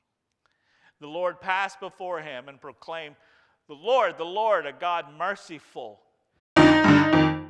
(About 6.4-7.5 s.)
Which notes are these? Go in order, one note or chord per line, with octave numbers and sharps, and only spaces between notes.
F2 D3 D#4
G2 D3
F2 D#3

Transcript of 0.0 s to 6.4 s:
The Lord passed before him and proclaimed, The Lord, the Lord, a God merciful